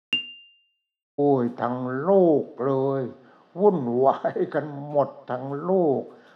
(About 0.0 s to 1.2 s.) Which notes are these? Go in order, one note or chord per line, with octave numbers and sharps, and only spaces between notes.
F7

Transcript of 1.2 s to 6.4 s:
ยทั้งโลกเลยวุ่นวายกันหมดทั้งโลก